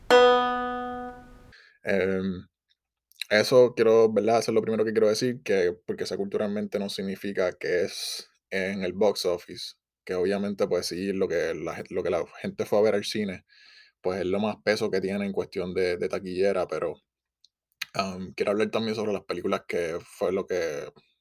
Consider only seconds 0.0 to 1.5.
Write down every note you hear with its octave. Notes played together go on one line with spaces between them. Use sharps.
B3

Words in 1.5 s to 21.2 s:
Em, eso quiero, ¿verdad? Eso es lo primero que quiero decir, que porque sea culturalmente no significa que es en el box office, que obviamente pues sí, lo que la, lo que la gente fue a ver al cine, pues es lo más peso que tiene en cuestión de, de taquillera, pero quiero hablar también sobre las películas que fue lo que,